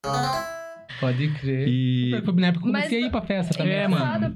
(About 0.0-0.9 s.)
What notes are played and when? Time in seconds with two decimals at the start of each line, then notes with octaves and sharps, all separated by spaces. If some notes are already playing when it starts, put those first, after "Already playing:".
0.04 C#3
0.14 B3
0.23 C4
0.33 E4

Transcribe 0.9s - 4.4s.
Pode crer. E. Foi na época que eu comecei Mas- a ir pra festa também. É, engraçado, mano.